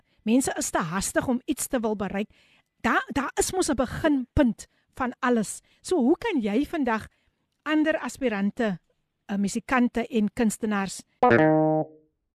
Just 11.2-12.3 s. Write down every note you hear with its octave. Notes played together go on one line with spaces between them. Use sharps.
B3
A#2
D#3